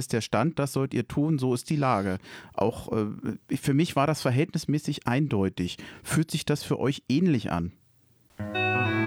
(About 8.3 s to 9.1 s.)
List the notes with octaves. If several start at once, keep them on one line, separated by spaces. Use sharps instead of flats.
G#2
F#4
B2
A2 E4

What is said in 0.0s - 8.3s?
ist der Stand, das sollt ihr tun, so ist die Lage. Auch äh, für mich war das verhältnismäßig eindeutig. Fühlt sich das für euch ähnlich an?